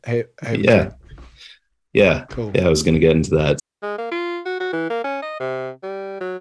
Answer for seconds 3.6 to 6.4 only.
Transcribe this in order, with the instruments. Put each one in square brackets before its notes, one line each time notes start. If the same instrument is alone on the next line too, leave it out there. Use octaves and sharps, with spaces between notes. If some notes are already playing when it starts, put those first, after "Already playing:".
[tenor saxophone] G#3
A#3
F4
F#4
F#4
E3
A#3
C#4
D#5
C3
G3
F#3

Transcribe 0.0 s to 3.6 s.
Hey, Haven Yeah. Yeah, cool, yeah, I was gonna get into that.